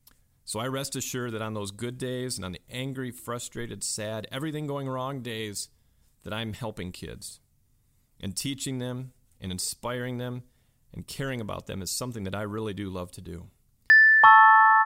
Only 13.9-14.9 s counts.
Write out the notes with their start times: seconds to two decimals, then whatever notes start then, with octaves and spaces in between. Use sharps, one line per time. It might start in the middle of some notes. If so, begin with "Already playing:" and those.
Already playing: A6
14.24 A5 C#6 E6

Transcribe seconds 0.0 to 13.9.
So I rest assured that on those good days and on the angry, frustrated, sad, everything going wrong days, that I'm helping kids. And teaching them and inspiring them and caring about them is something that I really do love to do.